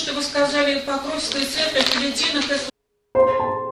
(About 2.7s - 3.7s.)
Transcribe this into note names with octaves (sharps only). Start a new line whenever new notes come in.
C5 C6
A5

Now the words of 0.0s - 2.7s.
что вы сказали, Покровская церковь Лединок, это